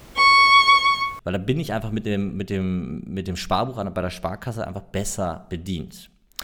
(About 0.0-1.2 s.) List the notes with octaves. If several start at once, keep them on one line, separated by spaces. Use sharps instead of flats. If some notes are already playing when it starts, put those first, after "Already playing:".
C#6